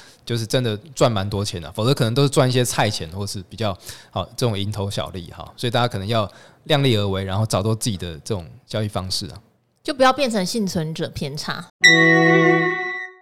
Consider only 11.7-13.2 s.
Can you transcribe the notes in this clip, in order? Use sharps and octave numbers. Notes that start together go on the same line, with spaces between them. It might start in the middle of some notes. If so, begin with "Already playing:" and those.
E3 F#4 A#6 B6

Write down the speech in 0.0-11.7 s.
就是真的赚蛮多钱的，否则可能都是赚一些菜钱，或是比较好这种蝇头小利哈。所以大家可能要量力而为，然后找到自己的这种交易方式啊，就不要变成幸存者偏差。